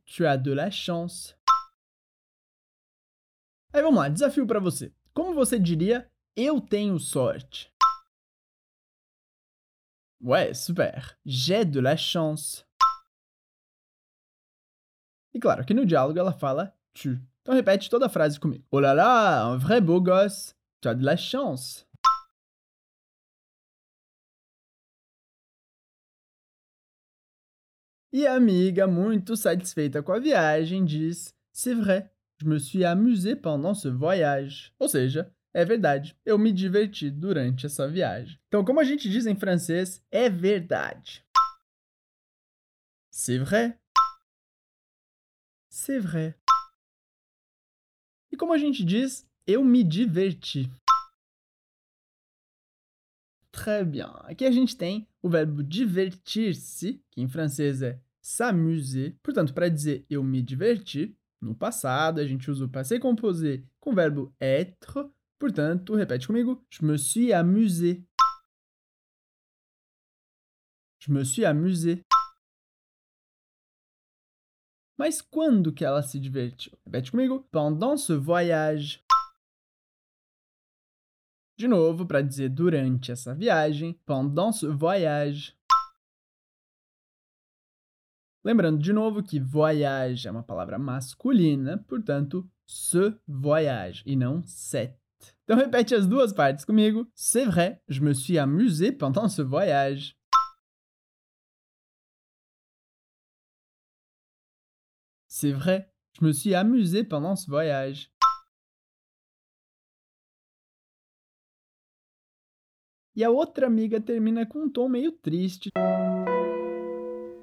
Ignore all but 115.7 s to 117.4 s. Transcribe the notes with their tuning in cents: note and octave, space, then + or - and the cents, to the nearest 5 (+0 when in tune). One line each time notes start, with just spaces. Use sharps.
F#3 +5 E5 +0
A3 +0 F4 +0 B4 +5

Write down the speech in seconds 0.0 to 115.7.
Tu as de la chance. Aí vamos lá, desafio para você. Como você diria eu tenho sorte? Ouais, super. J'ai de la chance. E claro, aqui no diálogo ela fala tu. Então repete toda a frase comigo. Oh là là, un vrai beau gosse. Tu as de la chance. E a amiga, muito satisfeita com a viagem, diz: C'est vrai, je me suis amusé pendant ce voyage. Ou seja, é verdade, eu me diverti durante essa viagem. Então, como a gente diz em francês, é verdade. C'est vrai. C'est vrai. E como a gente diz, eu me diverti. Très bien. Aqui a gente tem o verbo divertir-se, que em francês é s'amuser. Portanto, para dizer eu me diverti, no passado a gente usa o passé composé com o verbo être. Portanto, repete comigo. Je me suis amusé. Je me suis amusé. Mas quando que ela se divertiu? Repete comigo. Pendant ce voyage. De novo, para dizer durante essa viagem. Pendant ce voyage. Lembrando de novo que voyage é uma palavra masculina, portanto, ce voyage e não cet. Então repete as duas partes comigo. C'est vrai, je me suis amusé pendant ce voyage. C'est vrai, je me suis amusé pendant ce voyage. E a outra amiga termina com um tom meio triste,